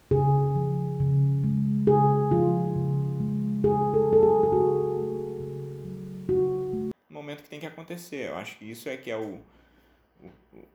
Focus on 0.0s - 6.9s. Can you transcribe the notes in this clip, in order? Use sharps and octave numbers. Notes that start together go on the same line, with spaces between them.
C#3 G#4
F3
C#3
G#3
C#3 G#4
F3 F4
C#3
G#3
C#3 G#4
A4
F#3 A4
G#4
G#4
C#3 F#4
A3
C#3
F#3
C#3 F#4
A3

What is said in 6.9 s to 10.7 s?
no momento que tem que acontecer. Eu acho que isso é que é o, o,